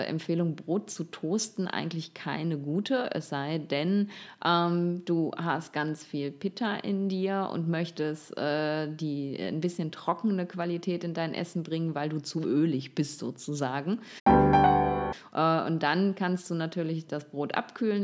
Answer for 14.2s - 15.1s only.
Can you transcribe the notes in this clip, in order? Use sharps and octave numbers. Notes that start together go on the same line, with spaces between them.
D2 D3 G3 B3 G5
G5
F#5